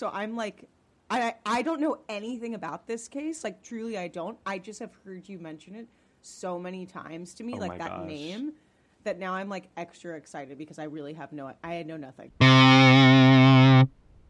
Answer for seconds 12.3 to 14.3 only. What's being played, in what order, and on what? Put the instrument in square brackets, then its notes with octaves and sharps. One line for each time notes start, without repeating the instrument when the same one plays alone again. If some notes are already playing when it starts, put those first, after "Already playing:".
[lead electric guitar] C3